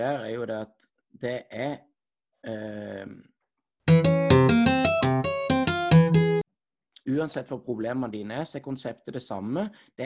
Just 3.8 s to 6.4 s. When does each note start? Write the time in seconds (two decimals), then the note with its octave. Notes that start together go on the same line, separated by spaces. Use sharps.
3.88 E3
4.04 C#4
4.30 C3
4.49 A#3
4.66 C4
4.85 E5
5.02 C3
5.24 C#5
5.50 C4
5.67 F4
5.91 E3
6.14 G#4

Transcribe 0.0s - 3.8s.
der, er jo det at det er eh,